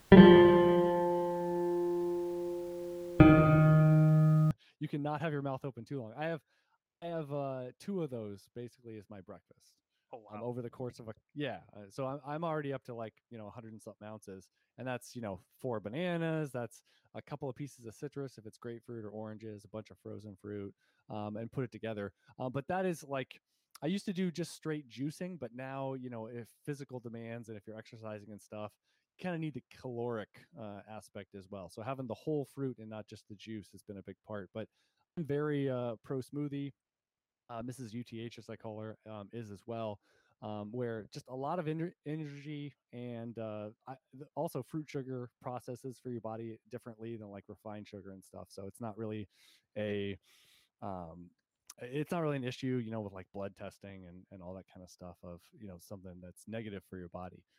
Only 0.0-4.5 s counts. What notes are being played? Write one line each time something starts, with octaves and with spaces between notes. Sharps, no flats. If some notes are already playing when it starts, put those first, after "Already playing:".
G3
F3
D#3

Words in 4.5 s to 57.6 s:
you can not have your mouth open too long. I have I have uh, two of those basically as my breakfast. Oh, wow. um, over the course of a yeah. Uh, so I'm I'm already up to like you know 100 and something ounces, and that's you know four bananas. That's a couple of pieces of citrus if it's grapefruit or oranges, a bunch of frozen fruit, um, and put it together. Um, but that is like I used to do just straight juicing, but now you know if physical demands and if you're exercising and stuff, you kind of need the caloric uh, aspect as well. So having the whole fruit and not just the juice has been a big part. But I'm very uh, pro smoothie uh, Mrs. UTH, as I call her, um, is as well, um, where just a lot of en- energy and uh, I, also fruit sugar processes for your body differently than like refined sugar and stuff. So it's not really a um, it's not really an issue, you know, with like blood testing and, and all that kind of stuff of, you know, something that's negative for your body.